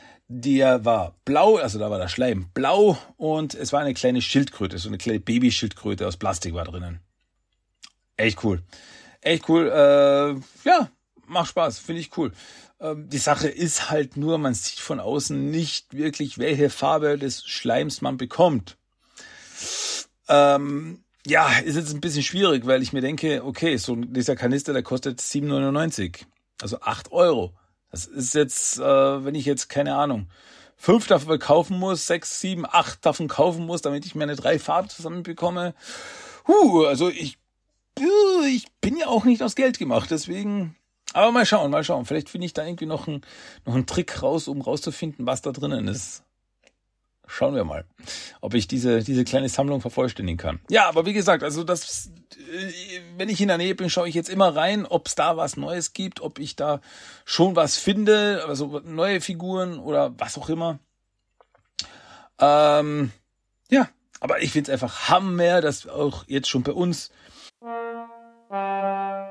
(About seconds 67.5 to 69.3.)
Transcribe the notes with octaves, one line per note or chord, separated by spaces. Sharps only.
A#3
G3
G3